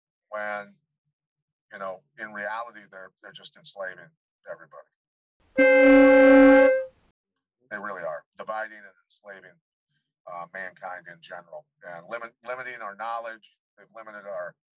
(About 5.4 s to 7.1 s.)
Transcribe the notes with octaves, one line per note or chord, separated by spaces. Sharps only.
C#4 C5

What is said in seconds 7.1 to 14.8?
They really are dividing and enslaving uh, mankind in general and limit, limiting our knowledge, They've limited our